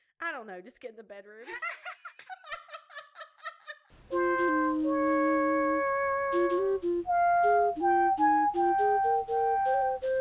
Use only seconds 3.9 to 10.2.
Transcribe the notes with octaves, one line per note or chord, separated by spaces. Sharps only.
F4 C5
F4
D#4
C#5
F4
F4
G4
F4
F5
G#4
D#4
F4 G5
D#4 G#5
F4 G5
G#4
A#4
A#4 G5
C5
C#5
C5
C5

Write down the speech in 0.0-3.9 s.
I don't know, just get in the bedroom.